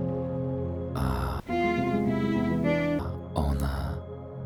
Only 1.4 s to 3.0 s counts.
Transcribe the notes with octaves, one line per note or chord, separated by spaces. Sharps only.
E2 F4
G#3
C3
G#3
C3 E4
G#3
E2
E3
E3 D4